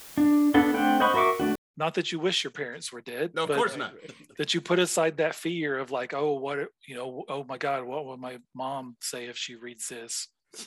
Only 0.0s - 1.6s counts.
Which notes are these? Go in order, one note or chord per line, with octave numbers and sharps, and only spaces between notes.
D4
B3 D4 A4 F#5
A3 C4 D4 F#5 G5
C5 D#5 F#5 B5 C#6
F#4 A#4 E5 C#6 D6
A3 D4 F#4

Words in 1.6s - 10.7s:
not that you wish your parents were dead. No, of course not. That you put aside that fear of like, oh, what you know, oh my God, what will my mom say if she reads this?